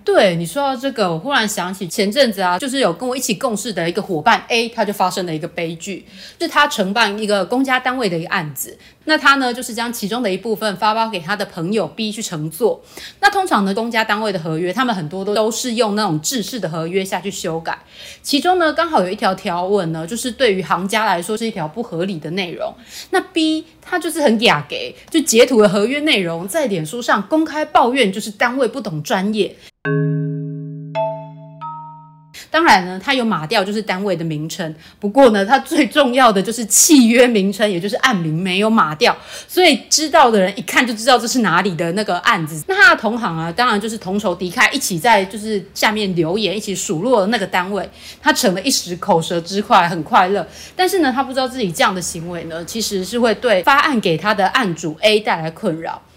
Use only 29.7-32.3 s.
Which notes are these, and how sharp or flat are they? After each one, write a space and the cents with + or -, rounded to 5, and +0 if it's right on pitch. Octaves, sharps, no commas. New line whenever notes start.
D#3 -5 C#4 -5 G#4 +20
E5 -20 A5 +0
A#5 +0 D#6 +45